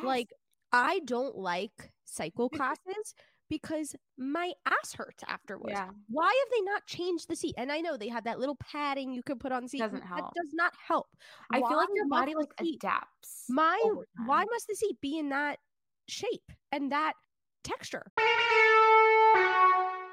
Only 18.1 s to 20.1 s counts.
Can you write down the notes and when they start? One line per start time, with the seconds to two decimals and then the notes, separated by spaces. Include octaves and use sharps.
18.17 A4
18.26 A#4
18.38 A#4
18.50 A4
19.34 F#4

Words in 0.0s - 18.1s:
Like, I don't like cycle classes because my ass hurts afterwards. yeah, Why have they not changed the seat? And I know they have that little padding you can put on seat. Doesn't That help. does not help. I feel like your body like seat- adapts. My why must the seat be in that shape and that texture?